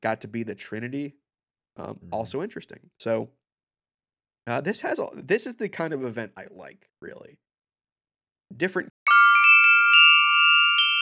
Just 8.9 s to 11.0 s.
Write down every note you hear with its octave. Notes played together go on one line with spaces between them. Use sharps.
D6 F6 C#7
D7
E7
D7
E7
F7
G7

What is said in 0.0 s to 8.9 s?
got to be the Trinity. Um, Mhm. Also interesting. So uh, this has a, this is the kind of event I like. Really, different